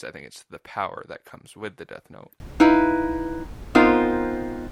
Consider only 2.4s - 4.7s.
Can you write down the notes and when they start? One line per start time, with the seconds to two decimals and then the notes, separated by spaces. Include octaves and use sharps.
2.60 D#4 E4 B4 F5
3.75 B3 C4 D#4 F4 A#4 C5